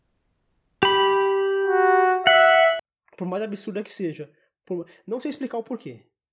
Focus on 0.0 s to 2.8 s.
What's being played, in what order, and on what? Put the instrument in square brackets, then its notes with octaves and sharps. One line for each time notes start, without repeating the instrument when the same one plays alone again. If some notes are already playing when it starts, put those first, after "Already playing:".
[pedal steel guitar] G4 B5
[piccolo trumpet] F#4
[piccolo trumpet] E5 [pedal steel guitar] F#5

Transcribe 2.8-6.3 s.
Por mais absurda que seja. Por, não sei explicar o porquê.